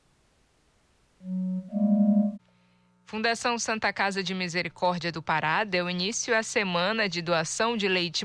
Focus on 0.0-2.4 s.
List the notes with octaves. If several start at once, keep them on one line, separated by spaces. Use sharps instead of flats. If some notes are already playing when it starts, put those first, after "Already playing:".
F#3
G3 G#3 A#3